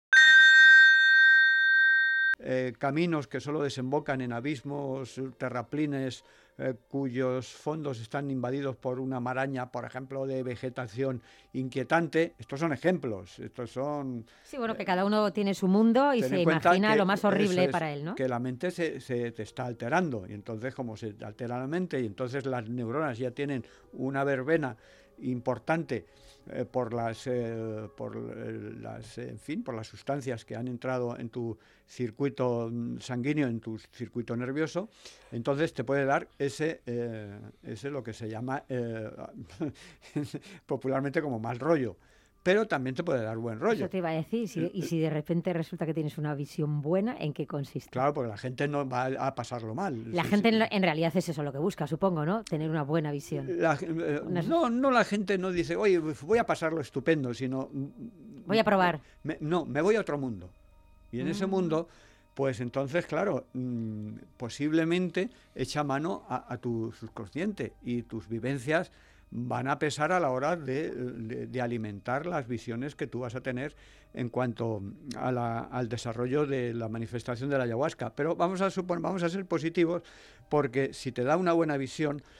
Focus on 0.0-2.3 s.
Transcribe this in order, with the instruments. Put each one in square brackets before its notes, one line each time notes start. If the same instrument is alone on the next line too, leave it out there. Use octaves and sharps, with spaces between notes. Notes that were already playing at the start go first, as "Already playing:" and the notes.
[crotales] G6 A#6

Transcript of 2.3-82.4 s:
Caminos que solo desembocan en abismos, terraplines eh, cuyos fondos están invadidos por una maraña, por ejemplo, de vegetación inquietante. Estos son ejemplos, estos son... Sí, bueno, que cada uno tiene su mundo y se imagina lo más horrible para él, ¿no? Que la mente se, se, te está alterando y entonces como se altera la mente y entonces las neuronas ya tienen una verbena importante eh, por las eh, por eh, las en fin por las sustancias que han entrado en tu circuito sanguíneo en tu circuito nervioso entonces te puede dar ese ese lo que se llama popularmente como mal rollo pero también te puede dar buen rollo. Eso te iba a decir, y si de repente resulta que tienes una visión buena, ¿en qué consiste? Claro, porque la gente no va a pasarlo mal. La gente En, realidad es eso lo que busca, supongo, ¿no? Tener una buena visión. Eh, no, no la gente no dice, oye, voy a pasarlo estupendo, sino... Voy a probar. no, me voy a otro mundo. Y en ese mm. mundo pues entonces, claro, mm, posiblemente echa mano a, a, tu subconsciente y tus vivencias van a pesar a la hora de, alimentar las visiones que tú vas a tener en cuanto al desarrollo de la manifestación de la ayahuasca. Pero vamos a suponer, vamos a ser positivos porque si te da una buena visión,